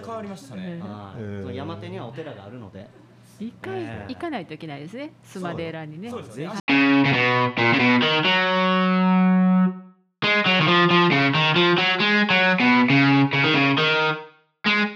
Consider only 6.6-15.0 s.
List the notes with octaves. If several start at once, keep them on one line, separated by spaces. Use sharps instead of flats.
C#3
C#3
B2
A#2
C#3
B2
D#3
F#3
G#3
F#3
D#3
F3
F3
C#3
D#3
F3
F#3
G#3
F#3
B2
C#3
C#3
D#3
C#3
D#3
G#3